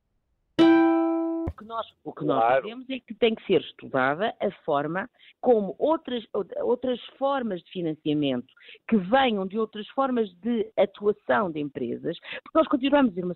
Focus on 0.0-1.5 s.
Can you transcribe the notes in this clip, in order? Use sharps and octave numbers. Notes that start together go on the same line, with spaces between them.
E4 G5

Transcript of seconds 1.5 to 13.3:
O que nós, o que nós claro. dizemos é que tem que ser estudada a forma como outras, outras formas de financiamento que venham de outras formas de atuação de empresas, porque nós continuamos a ter uma